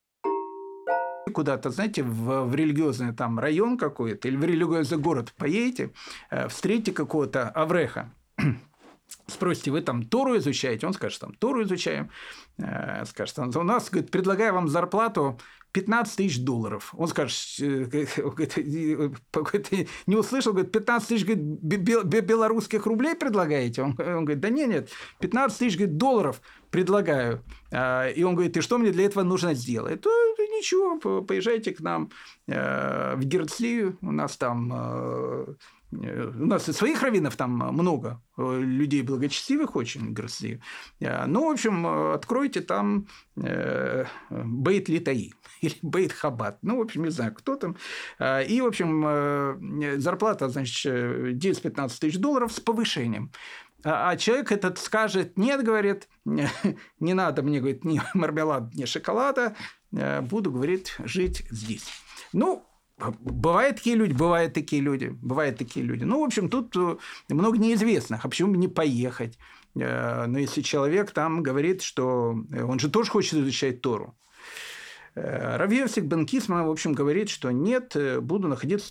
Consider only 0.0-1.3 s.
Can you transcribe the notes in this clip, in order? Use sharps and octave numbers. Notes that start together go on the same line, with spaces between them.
E4 G4 A#5
C5 F5 A5 A#5